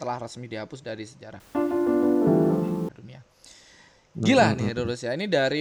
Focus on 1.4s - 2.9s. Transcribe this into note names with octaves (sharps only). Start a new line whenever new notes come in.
D4 F4
D4 F4
B3 D4
B3 D4
A3
E3 G3
F3 A3